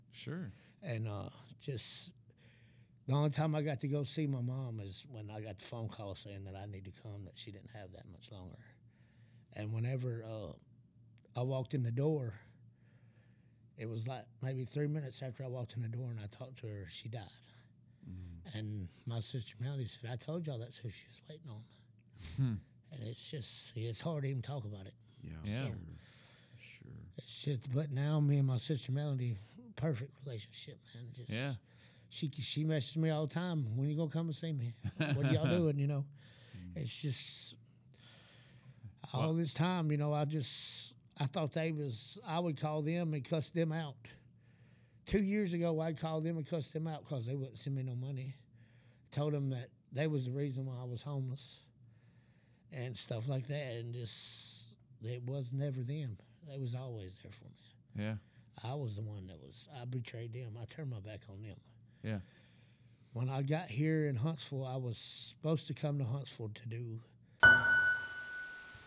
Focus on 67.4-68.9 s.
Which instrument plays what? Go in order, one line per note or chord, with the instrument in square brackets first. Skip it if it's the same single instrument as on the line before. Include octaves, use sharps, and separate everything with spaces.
[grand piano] F#6